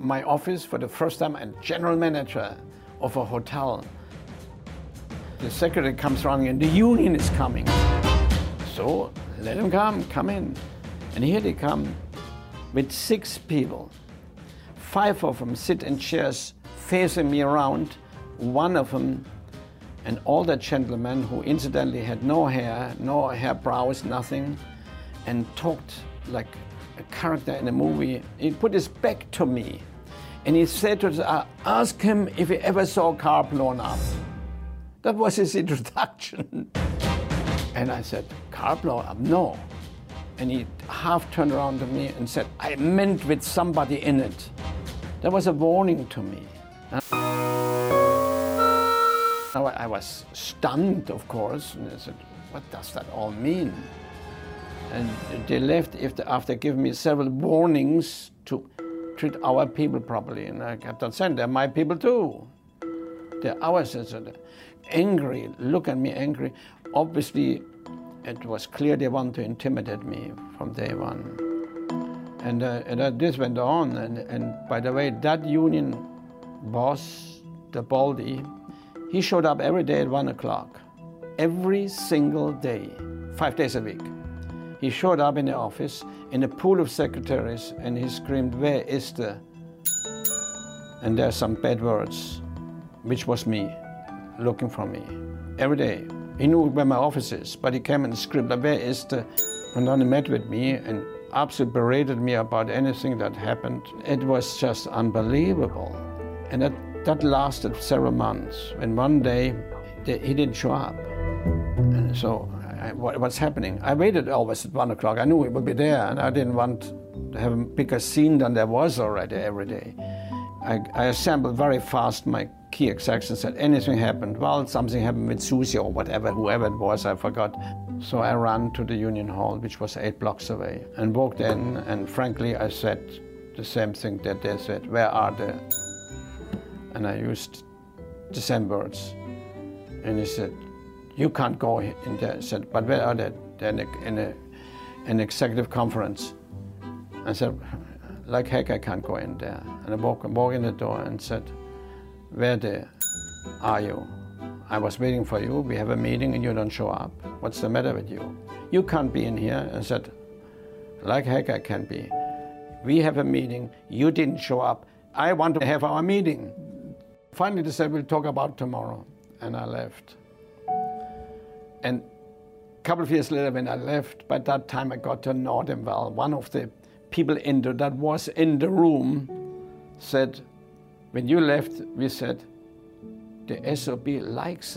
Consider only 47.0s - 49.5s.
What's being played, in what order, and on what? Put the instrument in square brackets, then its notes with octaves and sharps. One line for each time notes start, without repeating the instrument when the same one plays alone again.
[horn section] B2 [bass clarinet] D#4 [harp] D#6
[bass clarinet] F2 [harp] C#5
[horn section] A#4 [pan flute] E6